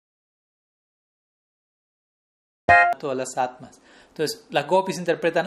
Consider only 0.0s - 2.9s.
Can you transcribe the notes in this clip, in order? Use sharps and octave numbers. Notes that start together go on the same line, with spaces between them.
C5 D#5 F5 G#5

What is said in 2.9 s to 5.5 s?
de todas las atmas. Entonces, las gopis interpretan